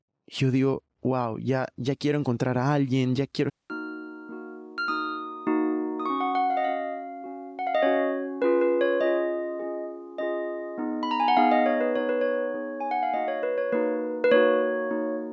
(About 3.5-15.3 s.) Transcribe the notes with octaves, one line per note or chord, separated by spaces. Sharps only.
A#3 D#4 F#4 F6
A#3 D#4 F#4
F6
A#3 D#4 F#4 D#6
A#3 D#4 F#4
D#6
C#4 F#4 C#6
F#5
F#5
F5
D#5
C#4 F#4 F5
C#4 F#4
F#5
F5
D#5
C#4 F#4 C#5
C#4 F4 G#4 B4
B4
C#5
C#4 F4 G#4 D#5
C#4 F4 G#4
C#4 F4 G#4 D#5
B3 D#4 G#4
B5
A#5
G#5
F#5
B3 D#4 G#4 F5
D#5
C#5
B4
B3 D#4 G#4 C#5
B4
C#5
B3 D#4 G#4
G#5
F#5
F5
A#3 D#4 F#4 D#5
C#5
B4
C#5
A#3 D#4 F#4 B4
B4
A#3 D#4 F#4 C#5
A#3 D#4 F#4